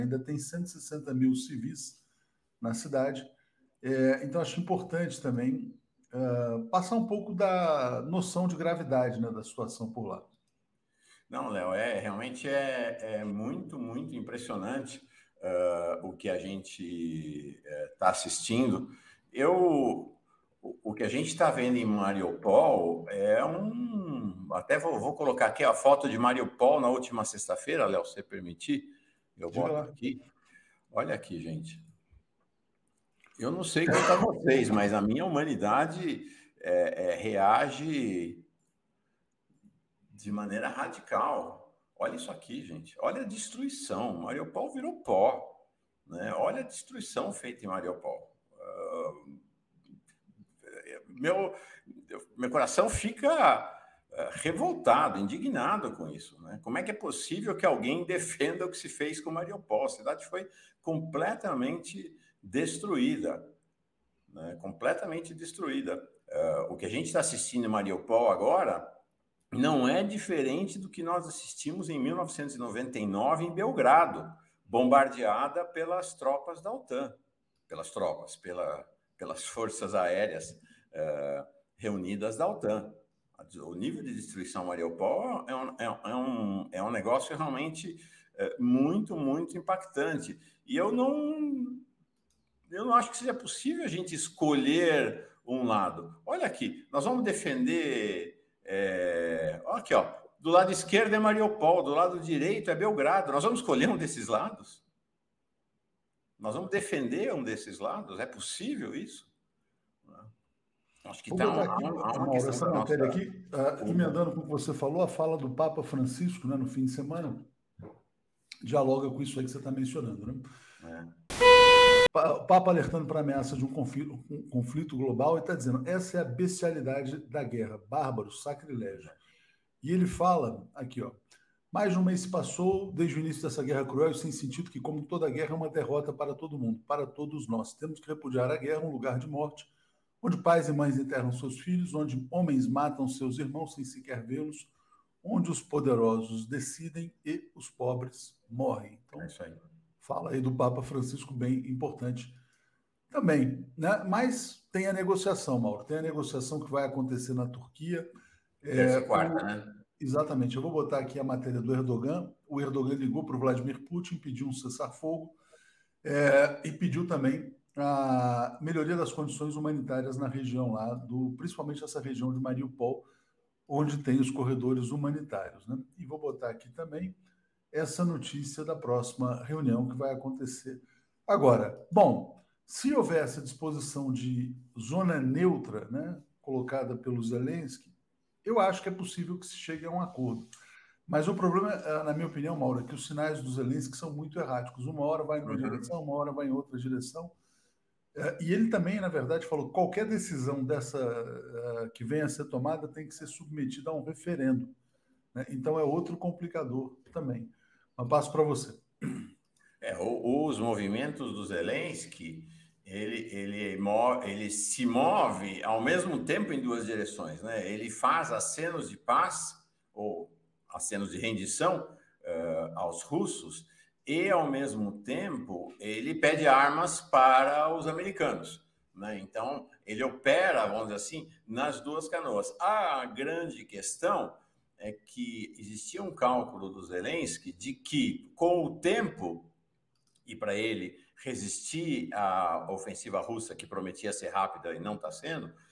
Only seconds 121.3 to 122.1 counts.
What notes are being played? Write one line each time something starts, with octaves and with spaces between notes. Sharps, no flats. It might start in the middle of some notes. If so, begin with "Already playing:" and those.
B4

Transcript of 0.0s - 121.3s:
Ainda tem 160 mil civis na cidade. É, então, acho importante também uh, passar um pouco da noção de gravidade né, da situação por lá. Não, Léo, é realmente é, é muito, muito impressionante uh, o que a gente está uh, assistindo. Eu, o, que a gente está vendo em Mariupol é um. Até vou, vou, colocar aqui a foto de Mariupol na última sexta-feira, Léo, se permitir. Eu boto aqui. Olha aqui, gente. Eu não sei quanto a vocês, mas a minha humanidade é, é, reage de maneira radical. Olha isso aqui, gente. Olha a destruição. Mariupol virou pó. Né? Olha a destruição feita em Mariupol. Uh, meu, meu coração fica uh, revoltado, indignado com isso. Né? Como é que é possível que alguém defenda o que se fez com Mariupol? A cidade foi completamente destruída. Né? Completamente destruída. Uh, o que a gente está assistindo em Mariupol agora não é diferente do que nós assistimos em 1999 em Belgrado, bombardeada pelas tropas da OTAN, pelas tropas, pela, pelas forças aéreas uh, reunidas da OTAN. O nível de destruição Mariupol é um, é um, é um negócio realmente uh, muito, muito impactante. E eu não, eu não acho que seja possível a gente escolher um lado. Olha aqui, nós vamos defender é, aqui, ó. Do lado esquerdo é Mariupol, do lado direito é Belgrado. Nós vamos escolher um desses lados? Nós vamos defender um desses lados? É possível isso? Acho que está uma, aqui, uma, uma questão essa matéria nossa... aqui, uh, emendando com o que você falou, a fala do Papa Francisco né, no fim de semana dialoga com isso aí que você está mencionando. Né? É.